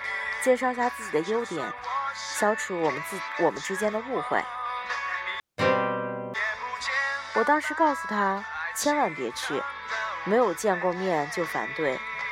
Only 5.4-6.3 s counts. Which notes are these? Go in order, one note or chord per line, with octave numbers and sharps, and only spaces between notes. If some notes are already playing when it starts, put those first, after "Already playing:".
B2 G3 C4 G4